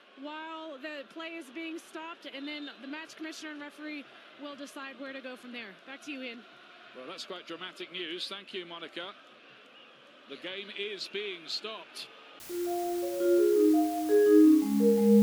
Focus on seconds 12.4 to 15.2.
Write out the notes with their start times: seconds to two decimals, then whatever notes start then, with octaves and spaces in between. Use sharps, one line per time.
12.49 F4
12.67 F5
12.85 F4
13.02 C#5
13.20 F4
13.38 G#4
13.55 D#4
13.74 F5
13.91 D#4
14.09 G#4
14.26 D#4
14.44 C#4
14.62 G#3
14.80 A#4
14.98 G#3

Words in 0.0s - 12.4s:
while the play is being stopped, and then the match commissioner and referee will decide where to go from there. Back to you, Ian. Well, that's quite dramatic news. Thank you, Monica. The game is being stopped.